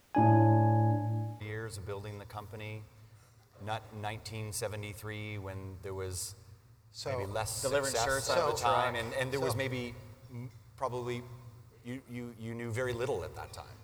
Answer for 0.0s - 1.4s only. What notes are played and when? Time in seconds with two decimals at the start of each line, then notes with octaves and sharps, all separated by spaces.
0.15 A2 D4 G#5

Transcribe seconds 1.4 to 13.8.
years of building the company, not 1973 when there was so maybe less delivering success shirts at the time, and, and there so, was maybe probably you, you, you knew very little at that time.